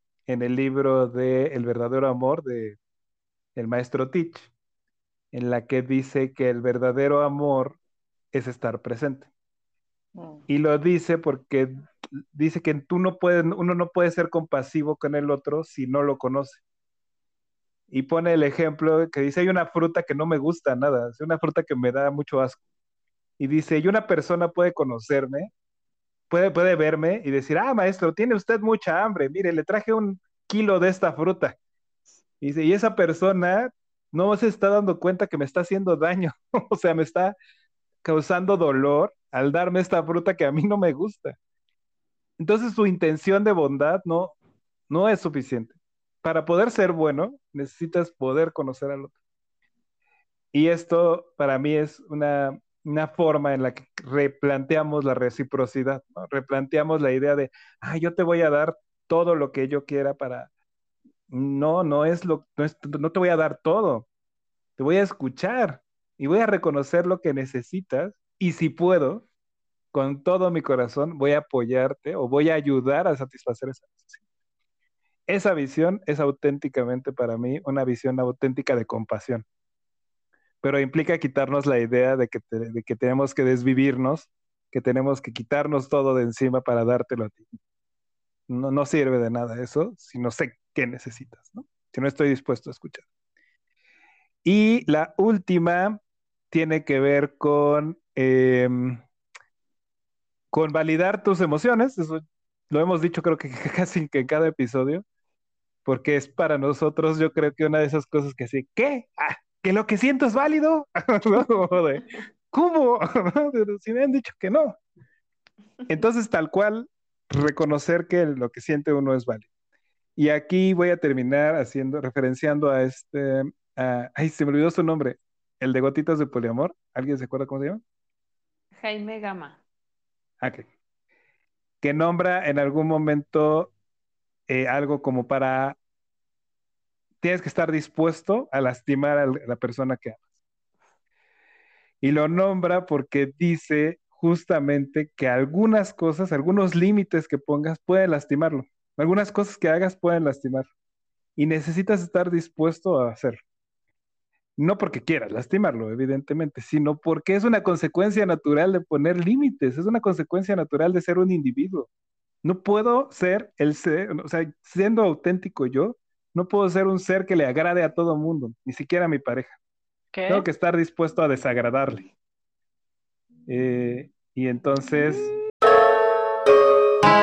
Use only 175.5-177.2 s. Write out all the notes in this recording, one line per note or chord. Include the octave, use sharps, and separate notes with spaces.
A3 A#4 C#5 E5 F5
G#4 C#5 D#5 C#6
G#3 E4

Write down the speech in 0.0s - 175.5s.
en el libro de El verdadero amor de el maestro Teach, en la que dice que el verdadero amor es estar presente. Mm. Y lo dice porque dice que tú no uno no puede ser compasivo con el otro si no lo conoce. Y pone el ejemplo que dice, hay una fruta que no me gusta nada, es una fruta que me da mucho asco. Y dice, y una persona puede conocerme, puede, puede verme y decir, ah, maestro, tiene usted mucha hambre, mire, le traje un kilo de esta fruta. Y dice, y esa persona no se está dando cuenta que me está haciendo daño, o sea, me está causando dolor al darme esta fruta que a mí no me gusta. Entonces su intención de bondad no, no es suficiente. Para poder ser bueno, necesitas poder conocer al otro. Y esto para mí es una, forma en la que replanteamos la reciprocidad, replanteamos la idea de, ah, yo te voy a dar todo lo que yo quiera para... No, no es lo, no, no te voy a dar todo, te voy a escuchar y voy a reconocer lo que necesitas y si puedo, con todo mi corazón voy a apoyarte o voy a ayudar a satisfacer esa necesidad. Esa visión es auténticamente para mí una visión auténtica de compasión, pero implica quitarnos la idea de que, tenemos que desvivirnos, que tenemos que quitarnos todo de encima para dártelo a ti. No, no sirve de nada eso si no sé qué necesitas, si no estoy dispuesto a escuchar. Y la última tiene que ver con em, con validar tus emociones, eso lo hemos dicho creo que casi que en cada episodio, porque es para nosotros yo creo que una de esas cosas que así, ¿qué? Ah, que lo que siento es válido. ¿Cómo? si me han dicho que no. Entonces, tal cual, reconocer que lo que siente uno es válido. Y aquí voy a terminar haciendo, referenciando a este, ay, se me olvidó su nombre, el de Gotitas de Poliamor. ¿Alguien se acuerda cómo se llama? Jaime Gama. Ah, que nombra en algún momento eh, algo como para, tienes que estar dispuesto a lastimar a la persona que amas. Y lo nombra porque dice justamente que algunas cosas, algunos límites que pongas pueden lastimarlo. Algunas cosas que hagas pueden lastimar. Y necesitas estar dispuesto a hacerlo no porque quieras lastimarlo, evidentemente, sino porque es una consecuencia natural de poner límites, es una consecuencia natural de ser un individuo. No puedo ser el ser, o sea, siendo auténtico yo, no puedo ser un ser que le agrade a todo mundo, ni siquiera a mi pareja. Tengo que estar dispuesto a desagradarle. Eh, y entonces,